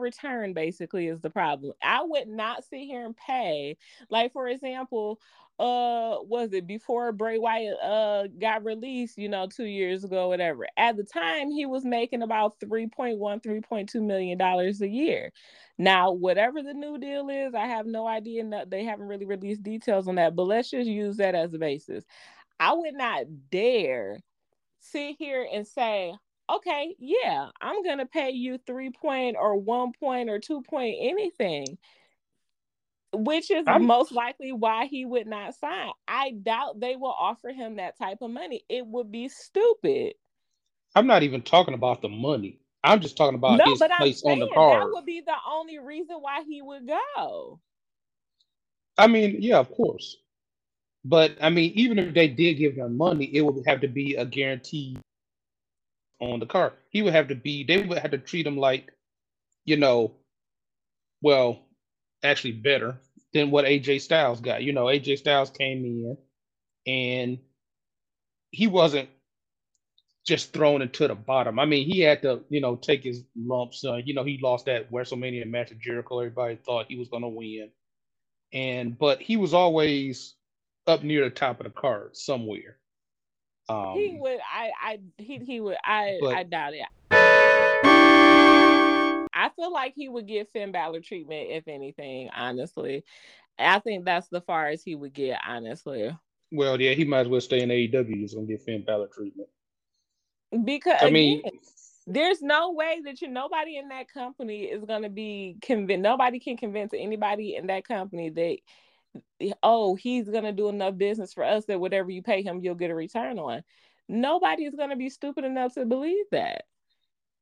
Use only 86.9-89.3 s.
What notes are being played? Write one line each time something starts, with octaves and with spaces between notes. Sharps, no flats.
A4 B4 C#5 D#5
D4 E4 G4 C#6 G6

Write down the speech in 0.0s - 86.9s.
return, basically, is the problem. I would not sit here and pay. Like, for example, uh was it before Bray Wyatt uh got released, you know, two years ago, whatever. At the time, he was making about 3.1, 3.2 million dollars a year. Now, whatever the new deal is, I have no idea. They haven't really released details on that, but let's just use that as a basis. I would not dare sit here and say, okay, yeah, I'm gonna pay you three point or one point or two point anything which is I'm, most likely why he would not sign. I doubt they will offer him that type of money. It would be stupid. I'm not even talking about the money. I'm just talking about no, his place on the card. That would be the only reason why he would go. I mean, yeah, of course. But I mean, even if they did give him money, it would have to be a guarantee on the card. He would have to be. They would have to treat him like, you know, well, actually better than what AJ Styles got. You know, AJ Styles came in and he wasn't just thrown into the bottom. I mean, he had to, you know, take his lumps. Uh, you know, he lost that WrestleMania match with Jericho. Everybody thought he was going to win, and but he was always up near the top of the card somewhere. Um, he would, I, I, he, he would, I, but, I doubt it.